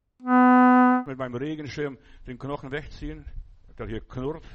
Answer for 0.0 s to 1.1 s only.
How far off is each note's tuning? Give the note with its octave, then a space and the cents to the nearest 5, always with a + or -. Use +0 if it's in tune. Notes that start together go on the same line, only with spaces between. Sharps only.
B3 +25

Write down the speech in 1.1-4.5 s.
mit meinem Regenschirm den Knochen wegziehen. Der hier knurrt,